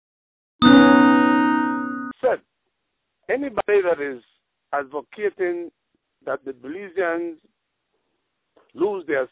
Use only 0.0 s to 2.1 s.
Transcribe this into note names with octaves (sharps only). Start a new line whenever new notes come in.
B3 C#4 D#4 D#6 F#6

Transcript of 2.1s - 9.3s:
said, anybody that is advocating that the Belizeans lose their